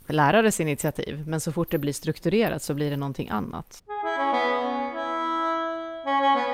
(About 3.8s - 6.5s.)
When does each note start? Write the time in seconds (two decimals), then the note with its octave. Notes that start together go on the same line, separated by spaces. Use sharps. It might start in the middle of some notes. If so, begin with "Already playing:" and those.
3.89 G#4
4.03 E4
4.17 C#4
4.32 B3
4.60 C#4
4.90 E4
6.06 C#4
6.21 C#4
6.35 B3